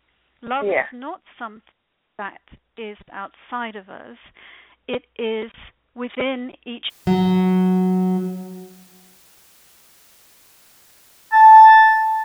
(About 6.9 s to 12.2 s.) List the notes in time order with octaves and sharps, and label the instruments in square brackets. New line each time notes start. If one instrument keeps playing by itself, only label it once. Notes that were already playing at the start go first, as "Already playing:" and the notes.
[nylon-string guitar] F#3
[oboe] A5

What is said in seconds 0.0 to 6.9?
Love Yeah. is not something that is outside of us, it is within each